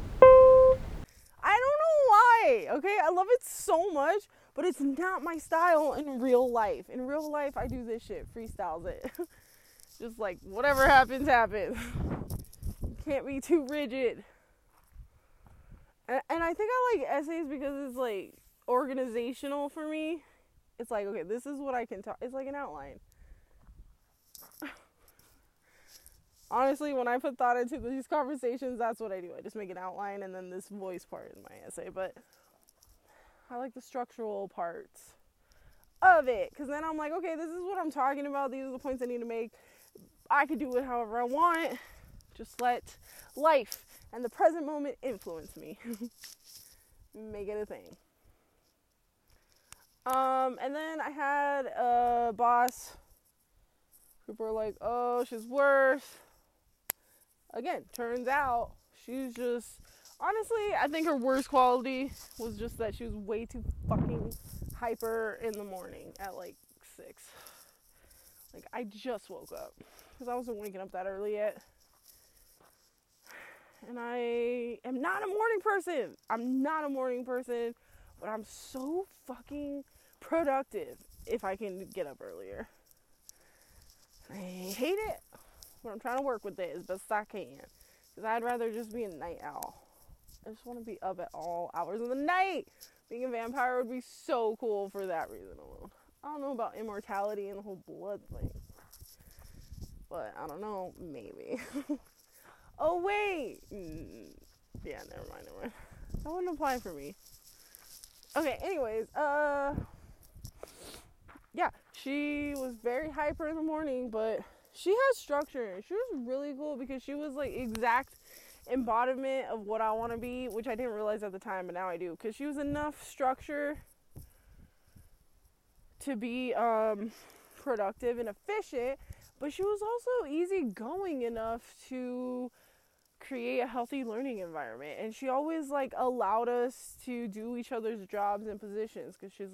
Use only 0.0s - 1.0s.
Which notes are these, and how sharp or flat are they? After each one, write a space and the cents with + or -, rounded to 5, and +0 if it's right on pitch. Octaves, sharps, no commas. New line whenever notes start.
C5 -15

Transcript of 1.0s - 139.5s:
I don't know why. Okay, I love it so much, but it's not my style in real life. In real life, I do this shit, freestyles it. Just like whatever happens, happens. can't be too rigid. And, I think I like essays because it's like organizational for me it's like okay this is what i can talk it's like an outline honestly when i put thought into these conversations that's what i do. I just make an outline and then this voice part in my essay but i like the structural parts of it because then i'm like okay this is what i'm talking about. These are the points i need to make. I could do it however i want. Just let life and the present moment influence me. Make it a thing. Um, and then I had a boss. People were like, "Oh, she's worse." Again, turns out she's just honestly, I think her worst quality was just that she was way too fucking hyper in the morning at like six. Like I just woke up because I wasn't waking up that early yet. And I am not a morning person. I'm not a morning person, but I'm so fucking productive if I can get up earlier. I hate it, but I'm trying to work with it as best I can. Because I'd rather just be a night owl. I just want to be up at all hours of the night. Being a vampire would be so cool for that reason alone. I don't know about immortality and the whole blood thing. But I don't know, maybe. oh, wait! Mm, yeah, never mind, never mind. That wouldn't apply for me. Okay, anyways, uh, yeah, she was very hyper in the morning, but she has structure. She was really cool because she was like exact embodiment of what I want to be, which I didn't realize at the time, but now I do. Because she was enough structure to be um, productive and efficient, but she was also easygoing enough to create a healthy learning environment. And she always like allowed us to do each other's jobs and positions because she's